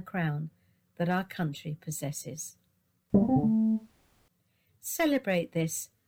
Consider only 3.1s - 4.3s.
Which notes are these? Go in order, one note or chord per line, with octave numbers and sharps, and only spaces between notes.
G3
A#3
C4
D3
A3